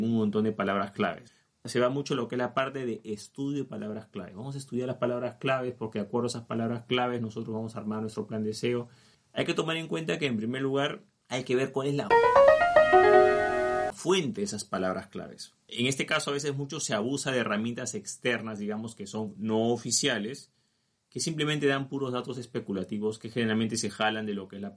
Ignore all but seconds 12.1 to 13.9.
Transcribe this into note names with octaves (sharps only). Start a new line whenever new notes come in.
A#4
B4
C#5
D#5
F5
D#5
F#4
G#4
F#4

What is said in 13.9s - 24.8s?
fuente de esas palabras claves. En este caso a veces mucho se abusa de herramientas externas, digamos que son no oficiales, que simplemente dan puros datos especulativos que generalmente se jalan de lo que es la